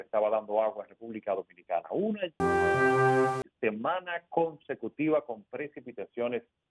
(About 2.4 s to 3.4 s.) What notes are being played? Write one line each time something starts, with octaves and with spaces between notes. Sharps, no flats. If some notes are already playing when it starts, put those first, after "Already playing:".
Already playing: F2 G4
C3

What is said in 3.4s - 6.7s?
semana consecutiva con precipitaciones